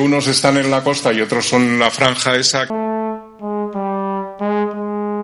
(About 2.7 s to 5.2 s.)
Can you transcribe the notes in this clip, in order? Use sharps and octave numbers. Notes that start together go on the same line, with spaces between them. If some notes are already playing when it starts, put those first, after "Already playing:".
Already playing: A3
G#3
G3
G#3
G#3